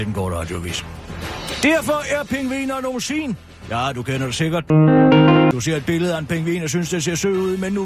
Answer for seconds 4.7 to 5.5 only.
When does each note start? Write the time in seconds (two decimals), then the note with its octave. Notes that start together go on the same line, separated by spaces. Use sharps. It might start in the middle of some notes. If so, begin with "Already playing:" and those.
Already playing: D#3
4.88 C4
5.12 D#3 A#4
5.28 F4
5.36 C4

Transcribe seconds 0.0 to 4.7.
den korte radioavis? Derfor er pingviner nogle sin. Ja, du kender det sikkert.